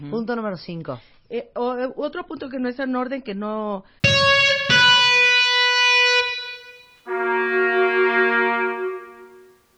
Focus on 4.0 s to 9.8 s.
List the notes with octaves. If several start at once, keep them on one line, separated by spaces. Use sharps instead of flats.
C#5
B4
A#3 F#4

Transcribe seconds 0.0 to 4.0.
Punto número cinco. Eh, o- eh, otro punto que no es en orden, que no,